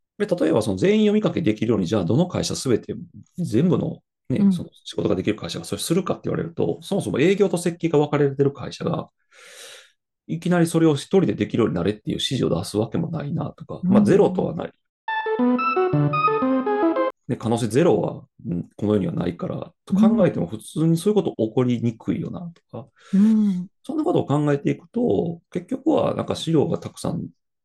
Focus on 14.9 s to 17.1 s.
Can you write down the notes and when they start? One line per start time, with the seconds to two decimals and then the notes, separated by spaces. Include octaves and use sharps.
15.08 A5
15.26 A4
15.39 B3
15.59 E6
15.76 F#4
15.93 D3
16.13 D#6
16.28 A4
16.42 C4
16.66 G#4
16.83 E4
16.96 C5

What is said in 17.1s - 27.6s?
ね、可能性ゼロは、うんこの世にはないから、と考えても普通にそういうこと起こりにくいよなとか、うん。そんなことを考えていくと、結局はなんか資料がたくさん、